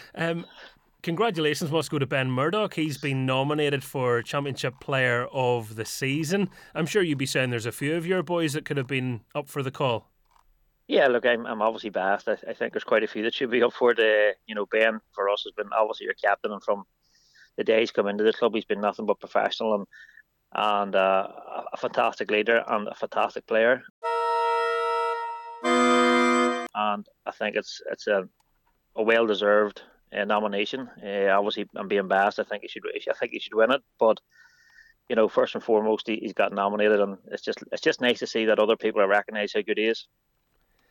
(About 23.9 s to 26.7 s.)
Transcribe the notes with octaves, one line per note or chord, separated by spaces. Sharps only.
A#4 E5
B3 F4 D#5 C6 D6 G6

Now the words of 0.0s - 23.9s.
Um, congratulations must go to Ben Murdoch. He's been nominated for Championship Player of the Season. I'm sure you'd be saying there's a few of your boys that could have been up for the call. Yeah, look, I'm, I'm obviously biased. I, I think there's quite a few that should be up for the, you know, Ben for us has been obviously your captain and from the day he's come into the club, he's been nothing but professional and and uh, a fantastic leader and a fantastic player.